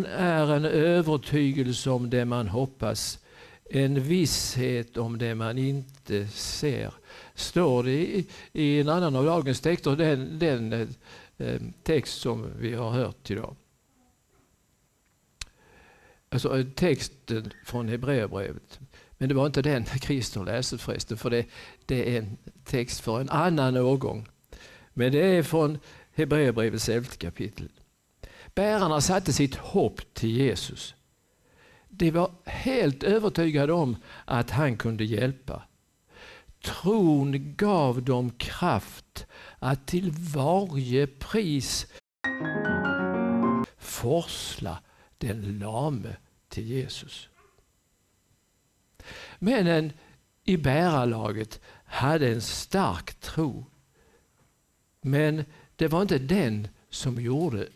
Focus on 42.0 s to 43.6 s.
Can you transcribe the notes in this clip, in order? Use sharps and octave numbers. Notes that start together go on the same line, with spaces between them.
C4 A#6
D#3 G#6
G#3
F#6
F#2
C#4 F6
F#3
A#3
A#2
C3 C6